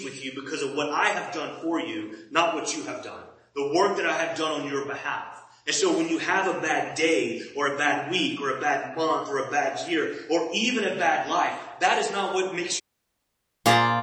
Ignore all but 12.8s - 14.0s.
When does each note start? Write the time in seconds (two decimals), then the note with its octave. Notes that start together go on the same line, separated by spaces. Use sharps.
13.66 A#2 F4 G#4 C5 D5 A#5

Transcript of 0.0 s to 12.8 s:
with you because of what I have done for you, not what you have done. The work that I have done on your behalf. And so when you have a bad day or a bad week or a bad month or a bad year or even a bad life, that is not what makes